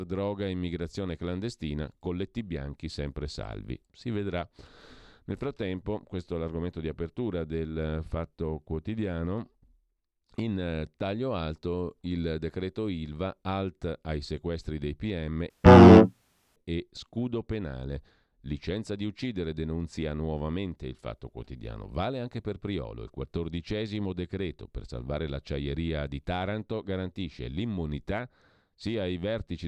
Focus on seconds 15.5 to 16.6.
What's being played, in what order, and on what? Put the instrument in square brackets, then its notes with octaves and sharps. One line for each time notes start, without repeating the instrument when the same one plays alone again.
[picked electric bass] F#2 [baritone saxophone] B2
[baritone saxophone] A#2
A2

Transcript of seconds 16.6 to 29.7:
e scudo penale. Licenza di uccidere denunzia nuovamente il fatto quotidiano. Vale anche per Priolo. Il quattordicesimo decreto per salvare l'acciaieria di Taranto garantisce l'immunità sia ai vertici